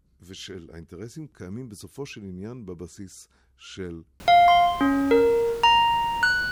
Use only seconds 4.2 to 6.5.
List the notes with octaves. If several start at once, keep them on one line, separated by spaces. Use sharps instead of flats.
F5
C6
C#4
A#4
A#5
F#6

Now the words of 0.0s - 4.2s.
ושל האינטרסים קיימים בסופו של עניין בבסיס של